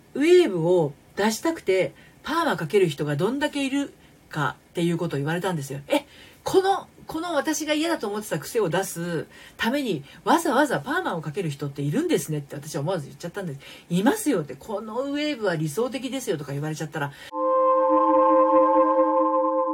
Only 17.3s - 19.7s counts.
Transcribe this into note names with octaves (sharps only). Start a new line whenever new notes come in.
D#4 C5 A5 C6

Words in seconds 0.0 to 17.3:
ウェーブを出したくてパーマかける人がどんだけいるかっていうことを言われたんですよ。えこのこの私が嫌だと思ってた癖を出すためにわざわざパーマをかける人っているんですねって私は思わず言っちゃったんです。いますよって、このウェーブは理想的ですよとか言われちゃったら、